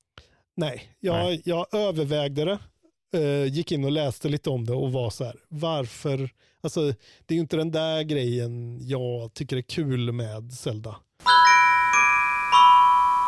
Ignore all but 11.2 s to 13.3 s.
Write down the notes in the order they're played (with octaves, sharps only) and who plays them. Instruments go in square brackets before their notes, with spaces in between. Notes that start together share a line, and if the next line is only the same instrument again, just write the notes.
[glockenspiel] B5 E6 F#6 G#6 G7
A#6 D7
D6 G#6 D7 D#7
B5 C#6 E6 G7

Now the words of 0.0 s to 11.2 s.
Nej, jag, jag övervägde det. eh, gick in och läste lite om det och var så här, varför? Alltså, det är ju inte den där grejen jag tycker är kul med Zelda.